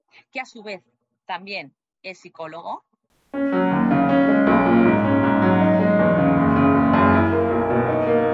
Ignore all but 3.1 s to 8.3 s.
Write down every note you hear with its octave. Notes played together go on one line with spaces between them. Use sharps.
C#4
F#3
D#2
C#3
C#4
G#3
B1
A#2
G#2
C#4
G#2
F#3
D#4
G#3
E2
C#3
F#1
C#3
F#1
F#2
E4
A#3
B1
B2
D#4
A#3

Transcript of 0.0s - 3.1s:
que a su vez también es psicólogo,